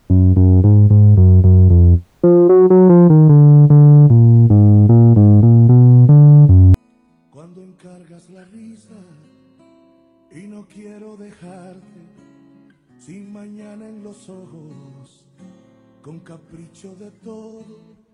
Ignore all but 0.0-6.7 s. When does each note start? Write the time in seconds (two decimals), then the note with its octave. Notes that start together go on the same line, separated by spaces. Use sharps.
0.10 F#2
0.36 F#2
0.64 G#2
0.90 G#2
1.17 F#2
1.44 F#2
1.70 F2
2.23 F3
2.49 F#3
2.70 F#3
2.89 F3
3.10 D#3
3.29 D3
3.70 D3
4.10 A#2
4.50 G#2
4.89 A#2
5.16 G#2
5.43 A#2
5.69 B2
6.09 D3
6.49 F#2